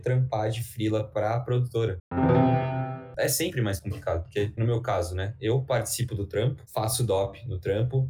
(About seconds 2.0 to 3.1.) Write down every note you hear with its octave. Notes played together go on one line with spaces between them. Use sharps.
F2
C3
E2
B2
C3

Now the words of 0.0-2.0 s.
trampar de frila pra produtora.